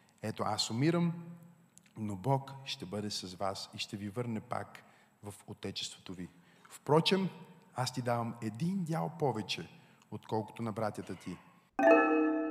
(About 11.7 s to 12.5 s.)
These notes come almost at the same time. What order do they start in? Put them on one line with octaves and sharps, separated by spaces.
C#4 E5 D#4 A#4